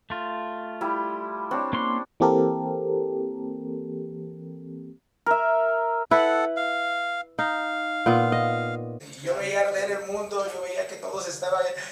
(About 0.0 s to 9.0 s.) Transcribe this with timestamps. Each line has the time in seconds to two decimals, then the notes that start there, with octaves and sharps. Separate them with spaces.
0.10 A3 F4
0.81 G3 E4
1.51 C4 D4 C#5
1.73 A#3 C#4 C6
2.20 E3 A#3 C4 G4 A4 A#4
5.26 A#4 E5
6.11 E4 A4 B4 F#5
6.56 F5
7.39 D#4 F5
8.06 A#2 B3 F4
8.32 D#5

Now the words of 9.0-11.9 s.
Y yo veía arder el mundo, yo veía que todo se estaba